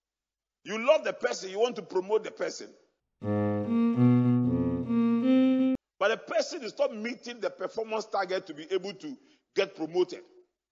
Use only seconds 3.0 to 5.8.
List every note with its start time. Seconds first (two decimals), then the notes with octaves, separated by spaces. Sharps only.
3.23 G#2
3.67 A#3
3.98 B2
4.44 F2
4.87 A#3
5.24 C4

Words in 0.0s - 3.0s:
You love the person, you want to promote the person,